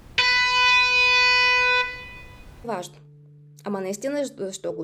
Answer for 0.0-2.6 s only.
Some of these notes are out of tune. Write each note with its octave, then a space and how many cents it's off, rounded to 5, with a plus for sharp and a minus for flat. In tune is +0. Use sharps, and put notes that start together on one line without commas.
B4 +15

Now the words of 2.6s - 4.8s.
важно? Ама наистина защо го